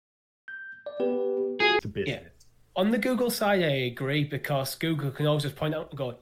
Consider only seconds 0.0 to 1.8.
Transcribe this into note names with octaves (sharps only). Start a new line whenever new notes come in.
G6
D5
B3 G4 B4
F4 F#4 G#4